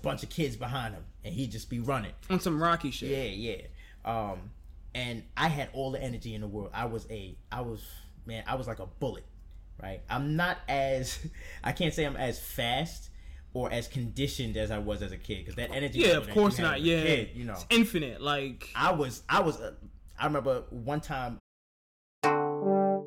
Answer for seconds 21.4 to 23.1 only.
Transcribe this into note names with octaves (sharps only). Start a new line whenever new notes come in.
D3 C4 F#4
G3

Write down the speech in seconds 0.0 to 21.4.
bunch of kids behind him, and he'd just be running. On some rocky shit. Yeah, yeah. Um, and I had all the energy in the world. I was a, I was, man, I was like a bullet, right? I'm not as, I can't say I'm as fast or as conditioned as I was as a kid because that energy. Yeah, of course not. Yeah, kid, you know. it's infinite. Like I was, I was, uh, I remember one time